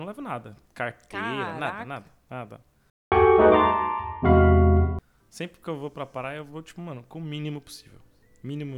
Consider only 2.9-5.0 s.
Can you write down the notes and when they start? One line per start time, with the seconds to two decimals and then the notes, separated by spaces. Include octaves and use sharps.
3.12 F#4 G4 A4 G5 G#5 C#6
3.38 G3 A3 D#4 F#4 G#4 B4
3.52 A5 A#5 C6 D6
4.22 E2 C3 G#3 F#4 F5 B5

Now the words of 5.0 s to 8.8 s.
Sempre que eu vou pra praia, eu vou, tipo, mano, com o mínimo possível. Mínimo,